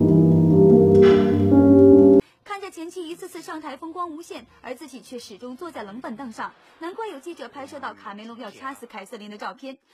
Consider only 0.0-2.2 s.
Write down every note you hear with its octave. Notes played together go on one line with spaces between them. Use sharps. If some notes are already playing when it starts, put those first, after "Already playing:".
Already playing: G2 E3 A#3 D#4
E3
D#4
G2
A#3
G3
G2
G2
C#4
G3
G2